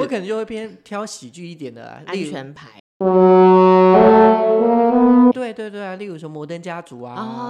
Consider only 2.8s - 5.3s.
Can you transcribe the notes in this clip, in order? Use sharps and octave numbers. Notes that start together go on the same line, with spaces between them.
F#3
A3
A#3
B3